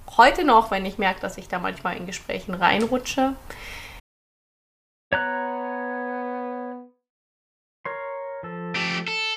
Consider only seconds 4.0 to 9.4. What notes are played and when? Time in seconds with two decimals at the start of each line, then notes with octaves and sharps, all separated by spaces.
5.13 B3 C#5 A#5 F#6
7.85 A#4 C#5 C6
8.43 F3 A4
8.76 A3 G4
9.08 A4